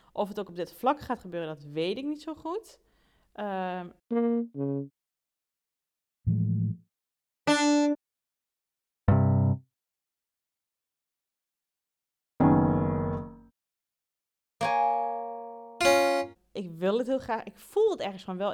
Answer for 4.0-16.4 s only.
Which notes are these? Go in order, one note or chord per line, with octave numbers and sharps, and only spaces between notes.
A#3
C#3
A2 E3 F3 G#3
D4
G2 C3
F#1 D#3 B3 C#4
A#3 C#5 G#5
C#4 F4